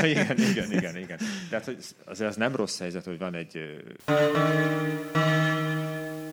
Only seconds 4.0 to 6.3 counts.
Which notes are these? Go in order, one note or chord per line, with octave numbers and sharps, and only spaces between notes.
D3
D#3
D#3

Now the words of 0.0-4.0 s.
igen, igen, igen, igen. Tehát hogy azért az nem rossz helyzet, hogy van egy